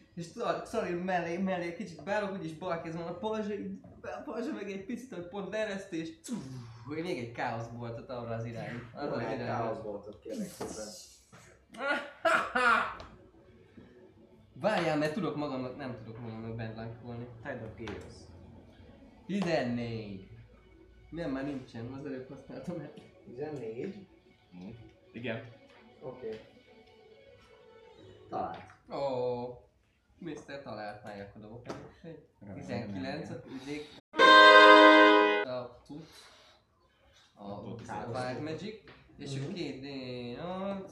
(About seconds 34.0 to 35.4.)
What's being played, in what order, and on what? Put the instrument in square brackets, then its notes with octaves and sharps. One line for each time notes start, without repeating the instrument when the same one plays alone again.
[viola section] D#4 G#4 B4 [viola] C5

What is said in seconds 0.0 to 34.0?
és Szal- Szalír mellé, mellé kicsit beállok, úgyis bal kezem van a pajzsa, a meg egy picit, hogy pont ereszt, és cuf, hogy még egy káosz voltat arra az irány. Arra az irányba. káoszboltot kérlek szépen. Várjál, mert tudok magamnak, nem tudok magamnak bent lankolni. Tide of Chaos. 14. Nem, már nincsen, az előbb használtam el. 14. Igen. Oké. Okay. Talált. Ó, oh, Mr. talált már akkor dobok egy 19 a izék,